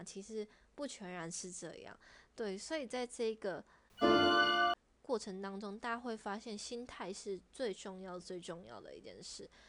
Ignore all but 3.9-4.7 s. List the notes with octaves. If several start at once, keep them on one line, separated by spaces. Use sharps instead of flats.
A3 D4 F4 F5 D6 F#6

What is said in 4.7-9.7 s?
过程当中，大家会发现心态是最重要、最重要的一件事。